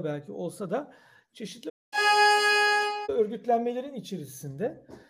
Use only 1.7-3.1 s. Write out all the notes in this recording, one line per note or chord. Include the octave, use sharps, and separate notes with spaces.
G#4 G#5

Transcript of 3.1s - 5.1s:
örgütlenmelerin içerisinde